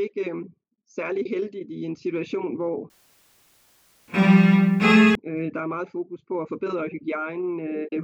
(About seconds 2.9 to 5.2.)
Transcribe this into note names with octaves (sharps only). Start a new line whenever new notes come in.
F3 G3
A3 G#4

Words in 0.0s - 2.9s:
ikke øh, særlig heldigt i en situation, hvor